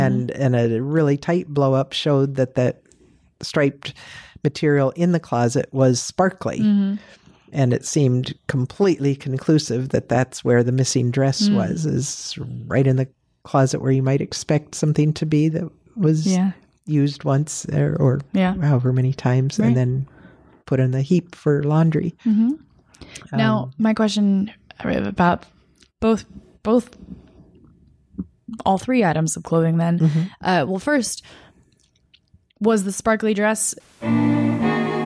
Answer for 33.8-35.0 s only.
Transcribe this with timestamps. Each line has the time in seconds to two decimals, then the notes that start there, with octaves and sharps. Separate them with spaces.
34.03 A#2 E3 D4
34.61 D#3 A#3 C4 F#4 G#4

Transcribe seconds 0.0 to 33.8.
And and a really tight blow up showed that that striped material in the closet was sparkly mm-hmm. And it seemed completely conclusive that that's where the missing dress hmm. was is right in the closet where you might expect something to be that was Yeah. used once or, or Yeah. however many times Right. and then put in the heap for laundry mm-hmm. Now, um, my question uh, about both both all three items of clothing then. Mm-hmm. Uh, well, first, was the sparkly dress